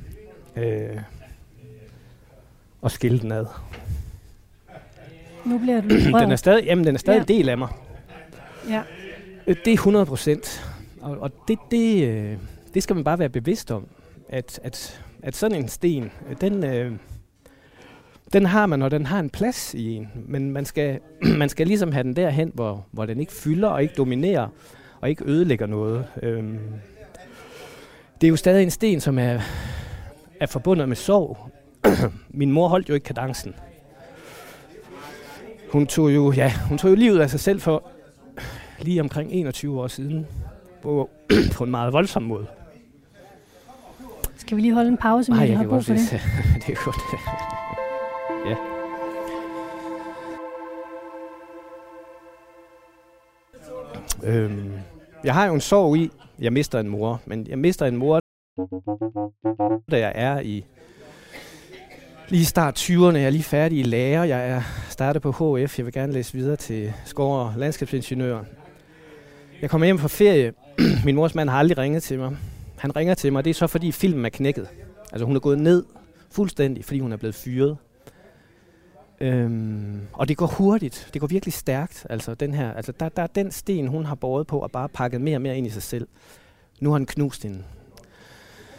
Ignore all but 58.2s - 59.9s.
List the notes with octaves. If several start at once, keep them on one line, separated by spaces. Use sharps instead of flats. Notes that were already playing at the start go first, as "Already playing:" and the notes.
F#2
F#2
G#2
A2
G#2
A2
G#2
A2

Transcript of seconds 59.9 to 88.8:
da jeg er i lige start 20'erne. Jeg er lige færdig i lærer. Jeg er startet på HF. Jeg vil gerne læse videre til skov- og landskabsingeniør. Jeg kommer hjem fra ferie. Min mors mand har aldrig ringet til mig. Han ringer til mig, det er så fordi filmen er knækket. Altså hun er gået ned fuldstændig, fordi hun er blevet fyret. Øhm, og det går hurtigt. Det går virkelig stærkt. Altså, den her, altså der, der er den sten, hun har båret på og bare pakket mere og mere ind i sig selv. Nu har han knust hende.